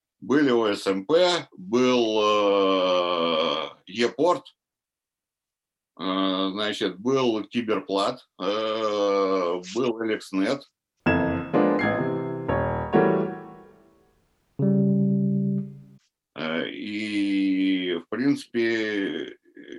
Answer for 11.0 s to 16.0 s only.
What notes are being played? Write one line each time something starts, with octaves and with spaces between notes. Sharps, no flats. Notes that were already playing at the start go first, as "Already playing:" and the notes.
F#1 F2 E3 A4 G#6 E7
F3 G#3 A#3 B3 D4
A1 G#6 C7
C3 E3
D#1 C#5
E3 G3 A3 F#4 A#4 C#5
C#3 G3